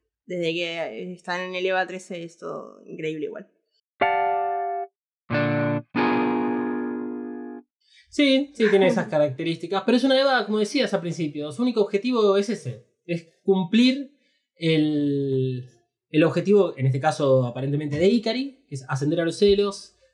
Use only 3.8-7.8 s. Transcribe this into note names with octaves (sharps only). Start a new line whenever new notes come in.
G4 D5 F5 F#5 A5
A#2 D3 D4
B3 D4 F4 G#4 A#4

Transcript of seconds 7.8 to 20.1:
Sí, sí, tiene esas características. Pero es una EVA, como decías al principio, su único objetivo es ese. Es cumplir el, el objetivo, en este caso aparentemente de Ikari, que es ascender a los celos,